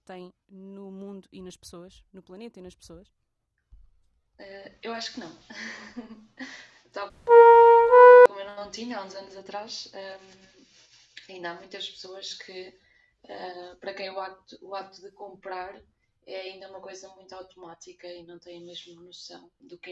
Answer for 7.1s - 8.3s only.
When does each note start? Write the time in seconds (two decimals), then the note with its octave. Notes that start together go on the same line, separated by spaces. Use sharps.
7.30 A#4
7.91 B4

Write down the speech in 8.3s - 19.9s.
como eu não tinha há uns anos atrás, um, ehm, ainda há muitas pessoas que, uh, para quem o ato, o ato de comprar é ainda uma coisa muito automática e não têm mesmo noção do que